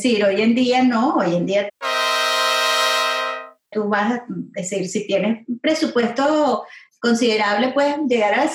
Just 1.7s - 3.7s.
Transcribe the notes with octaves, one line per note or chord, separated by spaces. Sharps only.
C4 A#4 C5 D#5 E5